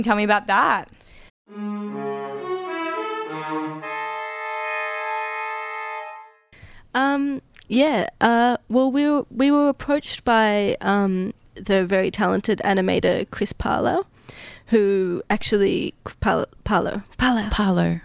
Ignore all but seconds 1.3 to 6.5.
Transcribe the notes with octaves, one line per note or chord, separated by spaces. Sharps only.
G#3
C#3
F#4
E4
A4
D#3
A4 D#5 G#5 A5 C6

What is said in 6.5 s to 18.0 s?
Um, yeah. Uh, well, we were we were approached by um, the very talented animator Chris Parlow, who actually Palo Palo Palo Palo.